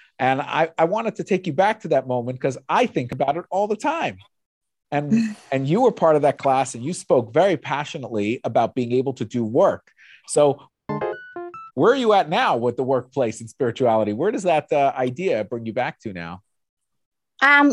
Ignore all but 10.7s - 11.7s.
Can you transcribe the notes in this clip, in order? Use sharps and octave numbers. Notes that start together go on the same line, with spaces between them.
D3 G#3 A5 C6
F4 F#4 G#4 A4 C5 D#5
F#6
F4
E6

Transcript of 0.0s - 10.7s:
And I, I wanted to take you back to that moment because I think about it all the time. And, and you were part of that class and you spoke very passionately about being able to do work so,